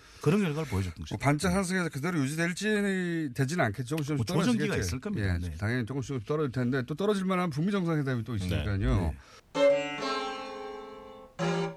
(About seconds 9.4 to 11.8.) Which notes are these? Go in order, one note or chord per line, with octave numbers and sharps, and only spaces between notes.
C#4 A4 C5
D3
G#3 A3 C4
E3 G3 A#3